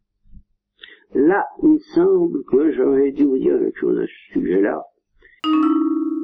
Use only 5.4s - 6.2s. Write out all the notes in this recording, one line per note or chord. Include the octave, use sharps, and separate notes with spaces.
D#4
C#4
E4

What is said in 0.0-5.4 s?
Là, il me semble que j'aurais dû vous dire quelque chose à ce sujet-là.